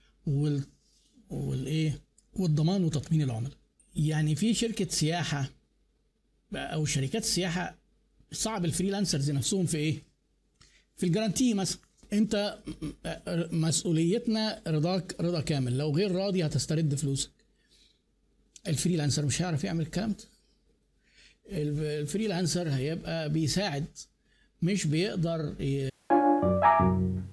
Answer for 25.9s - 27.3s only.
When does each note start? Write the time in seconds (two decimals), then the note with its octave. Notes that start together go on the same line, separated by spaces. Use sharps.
26.10 D4 F4 C#5 G#5
26.42 F#2 D5
26.62 E5 G#5 A#5 D6
26.80 C2 F#2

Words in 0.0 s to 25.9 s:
وال والايه والضمان وتطمين العملاء. يعني في شركة سياحة أو شركات السياحه صعب ال freelancers نفسهم في إيه؟ في ال guarantee مثلا. أنت مسؤوليتنا رضاك رضا كامل. لو غير راضي هتسترد فلوسك. ال freelancer مش هيعرف يعمل الكلام ده. ال freelancer هيبقى بيساعد مش بيقدر